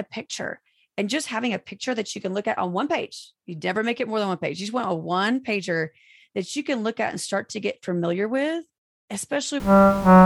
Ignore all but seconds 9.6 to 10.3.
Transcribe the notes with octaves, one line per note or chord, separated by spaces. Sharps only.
G3
F#3